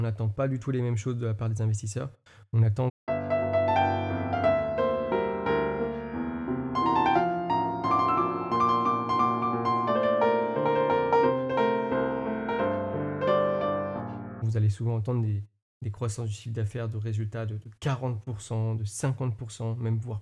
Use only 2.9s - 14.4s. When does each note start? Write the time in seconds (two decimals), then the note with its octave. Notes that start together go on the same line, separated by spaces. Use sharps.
3.08 G1 E5
3.30 E5
3.42 G1
3.53 E5
3.68 A5
3.75 G1 G5
4.10 F2
4.33 F5
4.44 D2 E5
4.78 A#3 C5
5.12 G3 A#4
5.46 D2 A#4
5.79 A#3
6.13 E2
6.48 C3
6.75 C6
6.81 E3 A#5
6.96 A5
7.06 G5
7.15 F3 F5
7.50 A1 A#5
7.84 A1 C6
7.91 D6
7.99 C6
8.08 E6
8.17 F3 D6
8.51 A#2 C6
8.60 D6
8.69 C6
8.85 A#2 D6
9.09 C6
9.19 A#2 D6
9.42 D6
9.53 A#2
9.65 C6
9.87 A3 D5
9.95 C5
10.03 D5
10.21 A3 A#4
10.56 D3 C5
10.65 A#4
10.75 C5
10.89 F2 A#4
11.12 A#4
11.23 C3 C5
11.49 C5
11.57 A3 A#4
11.91 C2 C5
12.25 A3
12.49 A#4
12.59 G2 C5
12.93 D3
13.21 C5
13.27 G3 D5
13.61 G2 D5
13.95 A#1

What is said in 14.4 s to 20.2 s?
vous allez souvent entendre des, croissances du chiffre d'affaires, de résultats de, 40%, de 50%, même voire